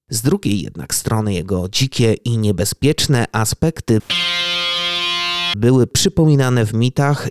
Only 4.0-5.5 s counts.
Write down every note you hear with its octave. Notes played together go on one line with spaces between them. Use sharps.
F3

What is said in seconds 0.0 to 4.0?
Z drugiej jednak strony jego dzikie i niebezpieczne aspekty